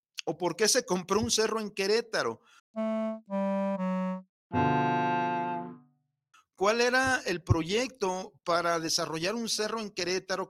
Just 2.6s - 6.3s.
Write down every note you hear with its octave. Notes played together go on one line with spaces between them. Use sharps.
A3
G3
F#3
B2 D3 F3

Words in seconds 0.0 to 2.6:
o por qué se compró un cerro en Querétaro.